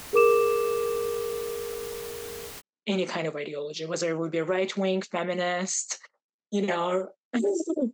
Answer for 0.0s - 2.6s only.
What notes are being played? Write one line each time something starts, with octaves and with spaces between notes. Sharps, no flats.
G#4 A#4 D6 E7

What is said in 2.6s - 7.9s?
any kind of ideology, whether it would be right wing, feminist, you know.